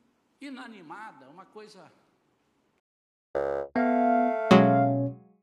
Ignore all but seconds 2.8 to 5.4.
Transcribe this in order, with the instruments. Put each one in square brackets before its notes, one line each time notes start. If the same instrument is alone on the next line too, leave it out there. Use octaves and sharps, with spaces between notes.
[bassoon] C#2
[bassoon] A3 [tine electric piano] B3 [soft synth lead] F5
[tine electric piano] B2 C#4 C#5 [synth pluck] F#3 G#3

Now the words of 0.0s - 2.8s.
inanimada, uma coisa